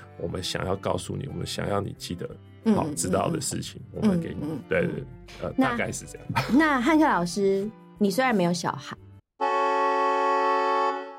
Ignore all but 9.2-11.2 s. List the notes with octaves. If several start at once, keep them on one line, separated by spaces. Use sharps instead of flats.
C#4 F#4 A4